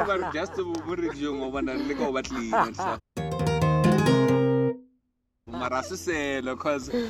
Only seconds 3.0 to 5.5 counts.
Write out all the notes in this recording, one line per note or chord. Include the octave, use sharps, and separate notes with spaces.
D#2 C#5
C5
D#2
A#4
D#3 C5
G#3 F4
F#4
G#4
C3 A#4
C3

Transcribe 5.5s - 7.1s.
Mara a se selo, 'cause